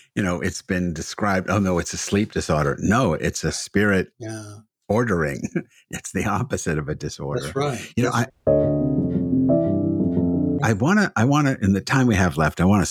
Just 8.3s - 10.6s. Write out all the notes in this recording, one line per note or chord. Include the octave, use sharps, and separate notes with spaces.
D2 C#5 D#5
D2
C3
F2
F2
C3
E3 D5 E5
G2
E3
F2
F2
D3